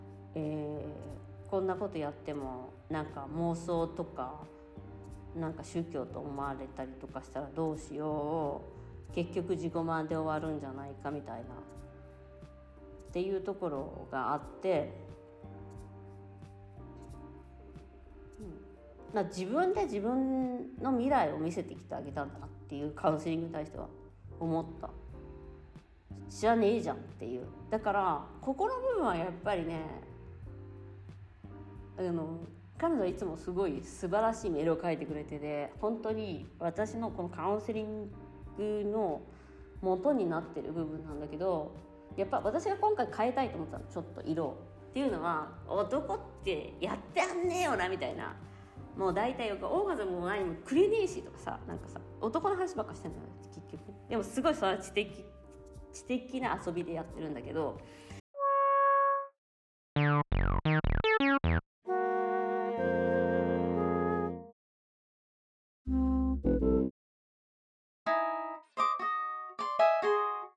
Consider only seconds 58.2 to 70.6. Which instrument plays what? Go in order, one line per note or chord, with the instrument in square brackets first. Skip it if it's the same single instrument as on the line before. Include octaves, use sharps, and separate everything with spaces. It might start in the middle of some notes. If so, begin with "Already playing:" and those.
[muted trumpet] C#5
[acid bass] D3
F#1
D#3
D#1
A4
C#4
E2
[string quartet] G#3 A#3 [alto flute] F#4
[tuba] F2 [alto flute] C5
[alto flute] G#4
[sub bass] C#2 [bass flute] C4
[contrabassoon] F1 [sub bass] A#1 [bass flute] B4
[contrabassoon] C2 [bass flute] A4
[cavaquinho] D#4 E4 G#5
C5 D#5 D6
F#4 D#5
D5 C6
D#5 E5 G#5
F#4 G#4 D#5 C6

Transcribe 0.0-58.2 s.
えー、こんなことやってもなんか妄想とかなんか宗教と思われたりとかしたらどうしよう。結局自己満で終わるんじゃないかみたいな。っていうところがあってうん、自分で自分の未来を見せてきてあげたんだなっていうカウンセリングに対しては思った、じゃねえじゃんっていう。だからここの部分はやっぱりねあの彼女はいつもすごい素晴らしいメールを書いてくれてて本当に私のこのカウンセリングの元になってる部分なんだけどやっぱ私が今回変えたいと思ったのちょっと色。っていうのは男ってやってやんねえよなみたいな。もう大体よくオーガズムも何もくれねえしとかさなんかさ男の話ばっかしてんだよ結局。でもすごいそれは知的知的な遊びでやってるんだけど